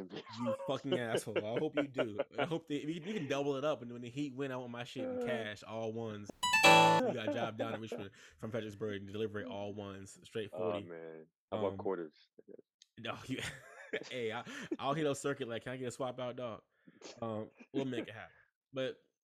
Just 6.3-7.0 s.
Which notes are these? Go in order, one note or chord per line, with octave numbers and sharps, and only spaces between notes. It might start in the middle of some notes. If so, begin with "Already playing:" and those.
B5
A5
A2 E3 A3 D4 G5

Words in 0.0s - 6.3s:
NBA. You fucking asshole. I hope you do. I hope that we can double it up. And when the Heat win, I want my shit in cash, all ones.